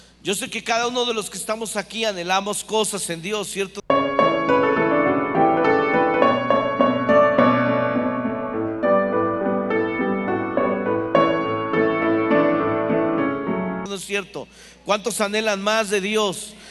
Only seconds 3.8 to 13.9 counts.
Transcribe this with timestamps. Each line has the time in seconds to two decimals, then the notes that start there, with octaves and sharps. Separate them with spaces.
3.90 C#3 C#5
4.19 E3 A3 C#5
4.48 C#3 B4
4.63 A4
4.76 E3 A3 A4
4.91 D4
5.06 C#3 F#4
5.35 E3 A3 G4
5.57 B4
5.64 C#3 A4
5.93 E3 A3 B4
6.14 B4
6.22 B2 C#5
6.50 A3 C#5
6.79 B2 C#5
7.09 A3 D5
7.38 B2 C#5
7.67 A3
7.96 B2
8.25 A3
8.53 A2
8.83 G3 B3 D5
9.12 A2 B4
9.41 G3 B3
9.70 A2 A4
9.99 G3 B3
10.27 A2 F#4
10.57 G3 B3 C#5
10.86 A2 B4
11.14 E3 A3 C#5
11.44 A2
11.73 E3 A3 A4
12.02 A2 E4
12.30 E3 A3 D4
12.60 A2
12.89 E3 A3
13.17 C#3 C#4
13.47 F#3 A3